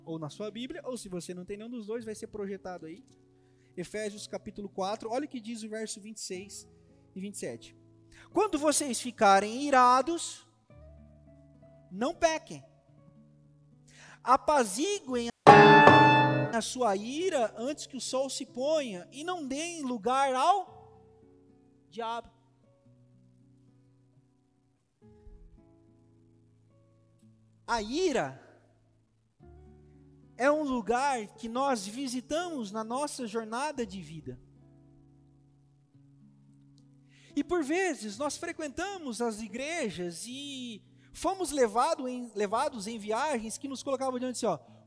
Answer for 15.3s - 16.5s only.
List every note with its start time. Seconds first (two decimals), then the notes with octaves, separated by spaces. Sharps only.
15.47 D3 D#3 G#3 A3 G#4 G#5 A5
15.87 C3 D#3 D5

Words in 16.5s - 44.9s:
a sua ira antes que o sol se ponha e não deem lugar ao diabo. A ira é um lugar que nós visitamos na nossa jornada de vida. E por vezes nós frequentamos as igrejas e fomos levado em, levados em viagens que nos colocavam diante assim, ó,